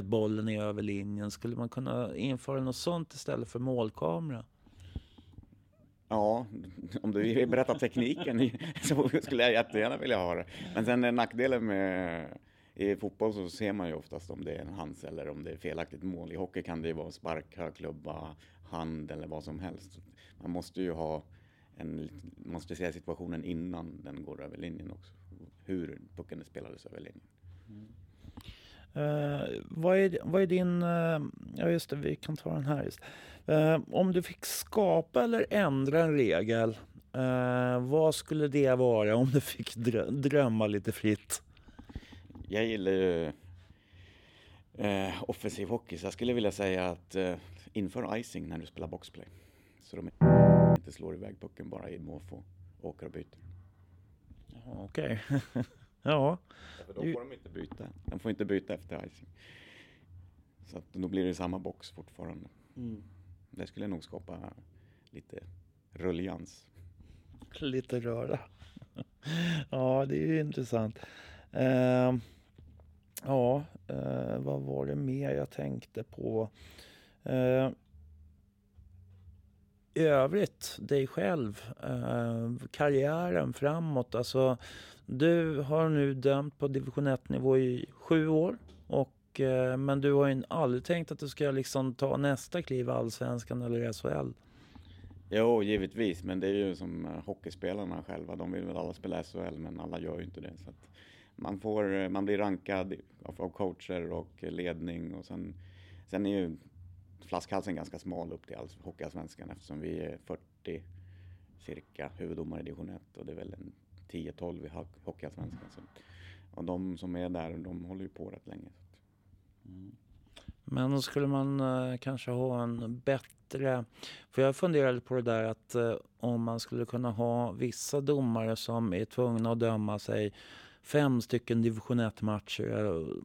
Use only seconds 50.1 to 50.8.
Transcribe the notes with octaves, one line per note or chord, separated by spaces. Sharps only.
E2 B2 G3